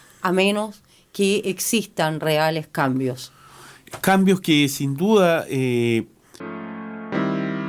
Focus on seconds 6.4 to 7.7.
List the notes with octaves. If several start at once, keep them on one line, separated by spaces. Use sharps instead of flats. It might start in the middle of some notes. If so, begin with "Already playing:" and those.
Already playing: G#2 F3 A3 C#4
D#3 G3 C4 E4